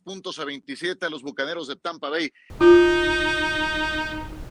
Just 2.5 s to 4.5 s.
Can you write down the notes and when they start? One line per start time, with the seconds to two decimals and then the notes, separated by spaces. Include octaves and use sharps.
2.61 D#4 F4